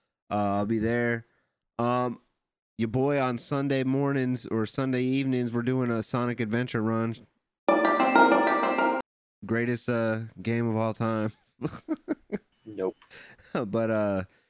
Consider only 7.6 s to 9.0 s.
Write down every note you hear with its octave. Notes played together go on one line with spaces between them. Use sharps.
D5
G4
C4
A#4
D5
G4
C4
A#4